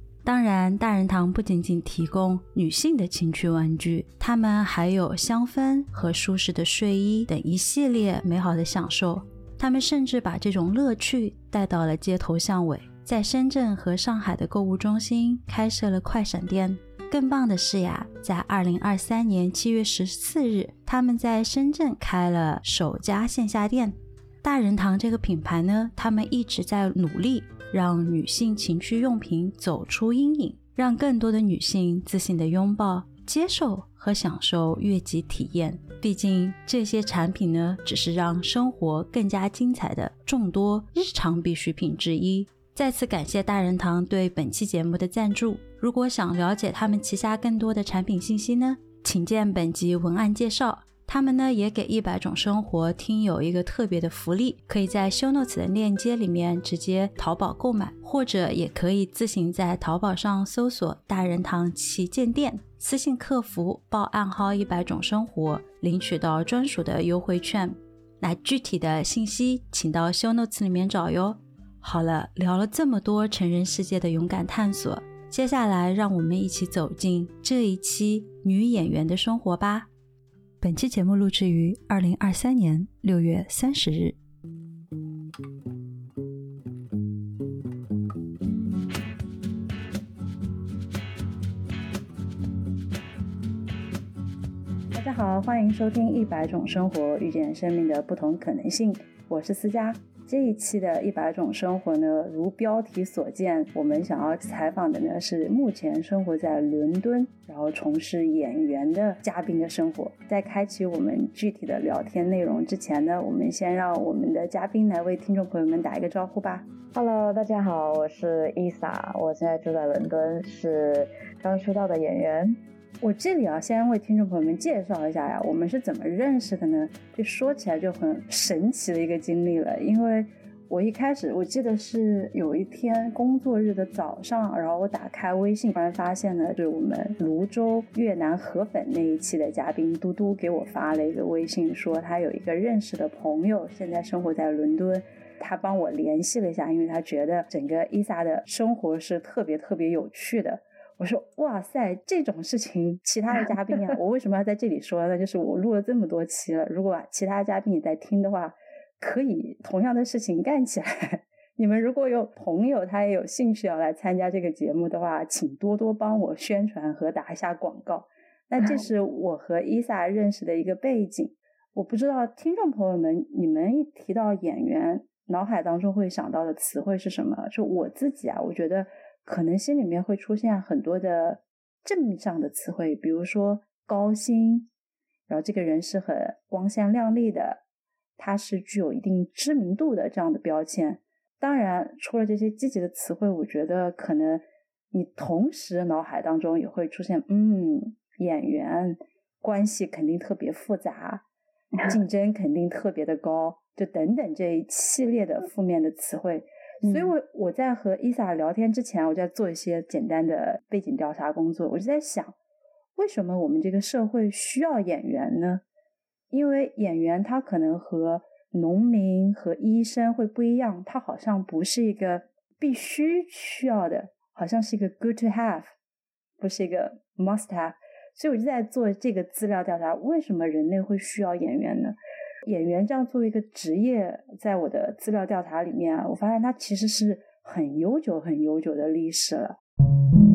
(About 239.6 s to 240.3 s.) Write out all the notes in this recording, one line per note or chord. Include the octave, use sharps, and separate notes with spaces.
C#3
E3 G#3